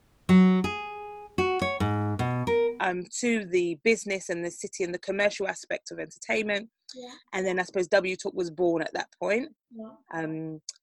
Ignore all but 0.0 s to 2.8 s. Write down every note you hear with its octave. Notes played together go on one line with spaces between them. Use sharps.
F#3
G#4
F#4
C#5
G#2
B2
A#4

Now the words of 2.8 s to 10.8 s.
um, to the business and the city and the commercial aspect of entertainment. Yeah. And then I suppose W Talk was born at that point. Yeah. Um,